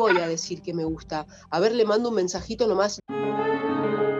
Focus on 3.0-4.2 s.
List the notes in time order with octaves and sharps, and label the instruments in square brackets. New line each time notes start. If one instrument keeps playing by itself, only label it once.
[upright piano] C#3 [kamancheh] G#4
[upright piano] G#3
[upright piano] G#4 [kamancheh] A4
[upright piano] C#4
[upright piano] C#3 [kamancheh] D#4
[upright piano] G#3
G#4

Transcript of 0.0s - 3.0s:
voy a decir que me gusta. A ver, le mando un mensajito nomás